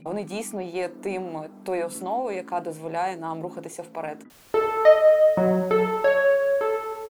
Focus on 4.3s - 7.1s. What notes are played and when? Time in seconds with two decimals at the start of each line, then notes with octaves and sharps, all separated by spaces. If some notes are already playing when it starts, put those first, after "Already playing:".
4.54 A4
4.85 D#5
5.37 F#3
5.71 A4
6.04 C#5
6.61 A4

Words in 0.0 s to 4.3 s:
Вони дійсно є тим тою основою, яка дозволяє нам рухатися вперед.